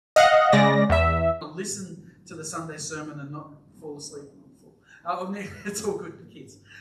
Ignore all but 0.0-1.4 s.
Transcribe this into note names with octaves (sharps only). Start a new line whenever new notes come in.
D#5 F5 F#5
C#3 G#3 D5 A#6
E2 E5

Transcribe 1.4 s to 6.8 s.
to listen to the Sunday sermon and not fall asleep. Uh, it's all good, kids.